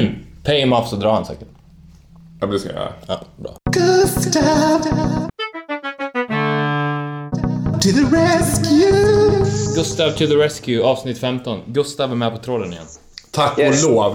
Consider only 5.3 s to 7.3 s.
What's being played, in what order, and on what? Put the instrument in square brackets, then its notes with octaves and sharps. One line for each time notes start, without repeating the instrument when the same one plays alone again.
[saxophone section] A4
E4
D4
C#4
C#4
B3
[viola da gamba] D3 [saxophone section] A3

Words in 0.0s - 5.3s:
Pay him off så drar han säkert. Ja, men det ska jag göra. Ja, bra. Gustav